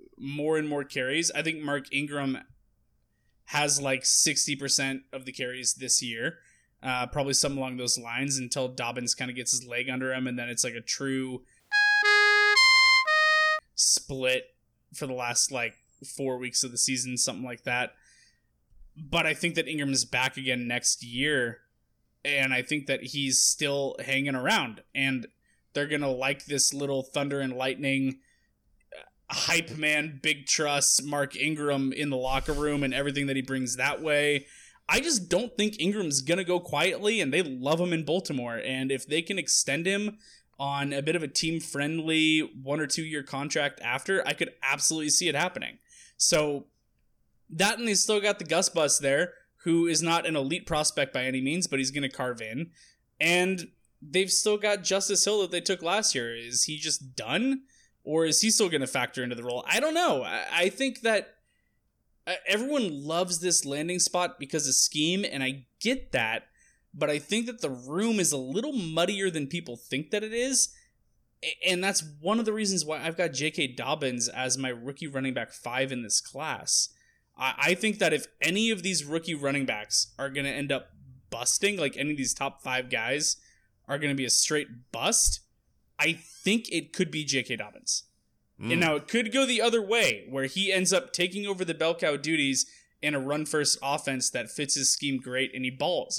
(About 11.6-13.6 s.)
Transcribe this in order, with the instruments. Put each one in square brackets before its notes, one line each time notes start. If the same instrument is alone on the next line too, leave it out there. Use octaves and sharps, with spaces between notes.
[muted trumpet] G#5
G#4
C6
D#5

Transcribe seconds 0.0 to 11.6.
more and more carries. I think Mark Ingram has like 60% of the carries this year. Uh, probably some along those lines until Dobbins kind of gets his leg under him, and then it's like a true